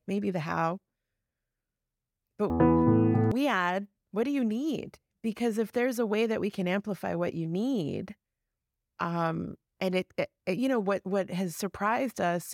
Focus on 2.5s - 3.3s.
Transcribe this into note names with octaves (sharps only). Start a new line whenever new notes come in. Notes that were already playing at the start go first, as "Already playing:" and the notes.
Already playing: E2
E3 B3
A2
A2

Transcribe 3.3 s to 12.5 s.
we add, what do you need? Because if there's a way that we can amplify what you need, um, and it, it, you know, what what has surprised us